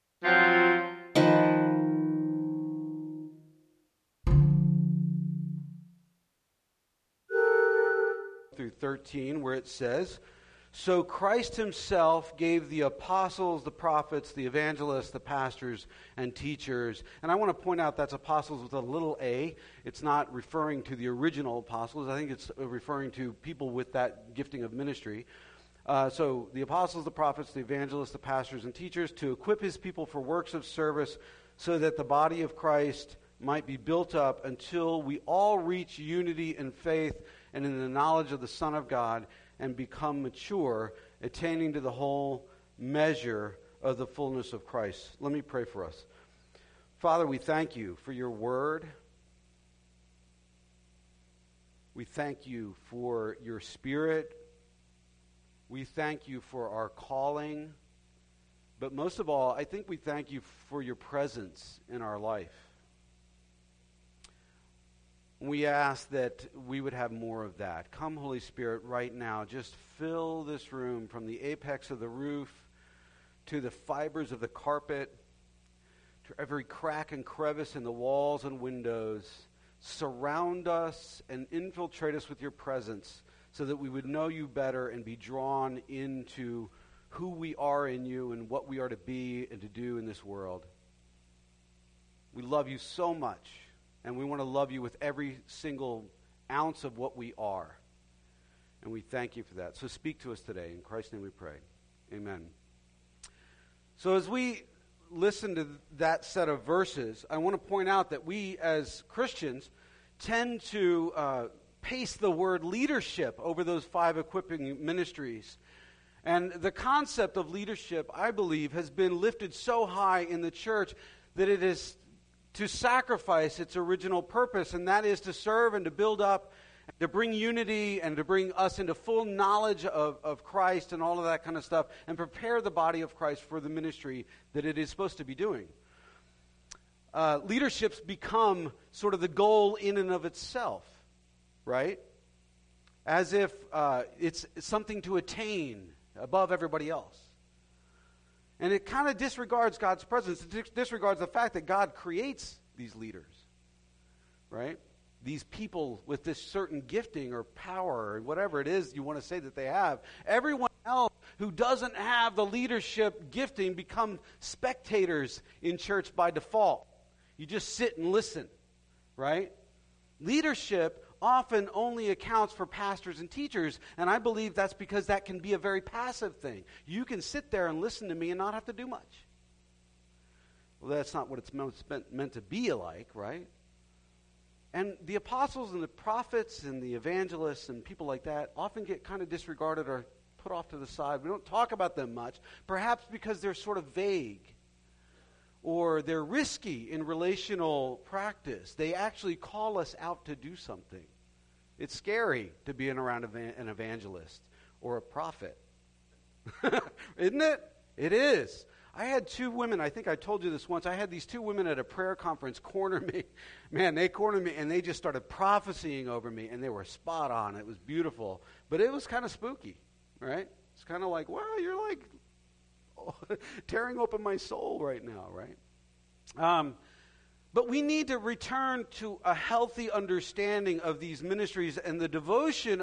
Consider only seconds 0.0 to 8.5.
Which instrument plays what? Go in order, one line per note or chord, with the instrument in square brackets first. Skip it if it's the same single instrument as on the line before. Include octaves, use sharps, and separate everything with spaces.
[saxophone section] F3 F#3 C4 F4
[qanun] D#3 F3 B4
[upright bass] D3 F3
[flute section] G4 A4 A#4 F#6